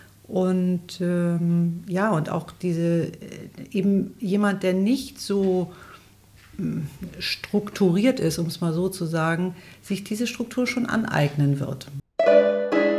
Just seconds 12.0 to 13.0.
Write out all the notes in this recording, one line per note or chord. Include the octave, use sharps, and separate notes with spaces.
E5
G#3 D4 B4 D5
G#3 D4 E4 G#4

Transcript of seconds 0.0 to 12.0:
Und ähm, ja, und auch diese, äh, eben jemand, der nicht so hm, strukturiert ist, um es mal so zu sagen, sich diese Struktur schon aneignen wird.